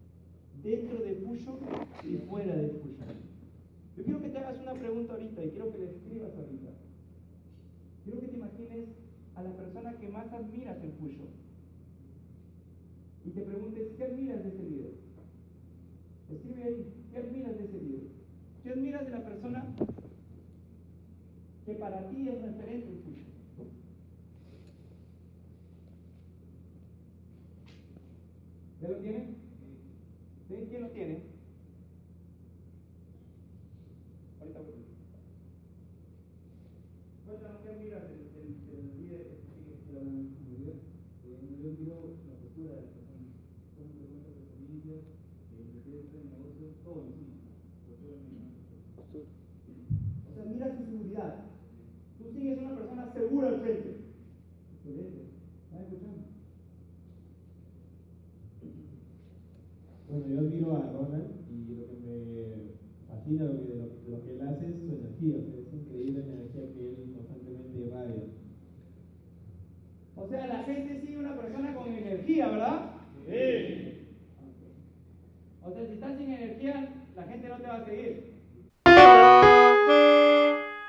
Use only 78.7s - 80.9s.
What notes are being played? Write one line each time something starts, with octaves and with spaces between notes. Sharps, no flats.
F4
D4 F#4
B3
A#3
B3
G#4
D4